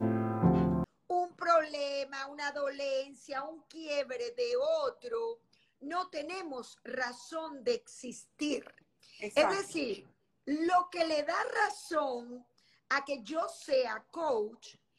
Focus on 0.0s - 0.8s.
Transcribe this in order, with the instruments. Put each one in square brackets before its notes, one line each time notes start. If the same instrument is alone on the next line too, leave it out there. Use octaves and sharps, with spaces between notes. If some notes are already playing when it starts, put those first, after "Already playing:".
Already playing: [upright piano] A2 A3 C4 F4
D2 C3 F3